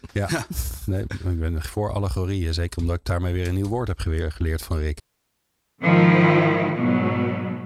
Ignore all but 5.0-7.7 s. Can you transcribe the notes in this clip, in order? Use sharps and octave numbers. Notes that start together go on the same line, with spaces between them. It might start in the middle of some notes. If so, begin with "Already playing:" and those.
G#2 D#3 F3 E4
G#2 B2 F#3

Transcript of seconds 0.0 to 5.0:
Ja, nee, ik ben voor allegorieën. Zeker omdat ik daarmee weer een nieuw woord heb geleerd van Rick.